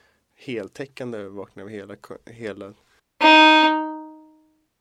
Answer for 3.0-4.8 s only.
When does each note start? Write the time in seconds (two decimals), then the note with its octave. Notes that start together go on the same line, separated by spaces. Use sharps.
3.21 D#4